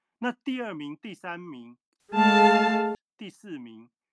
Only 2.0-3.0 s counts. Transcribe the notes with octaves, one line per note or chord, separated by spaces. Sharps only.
G#3 A3 F5 A5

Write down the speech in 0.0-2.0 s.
那第二名、第三名、